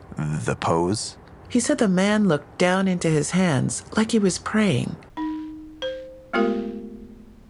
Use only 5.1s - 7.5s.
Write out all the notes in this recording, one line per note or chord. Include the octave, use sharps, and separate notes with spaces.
D#4
C5
G#3 A3 B3 F4 G4 A#4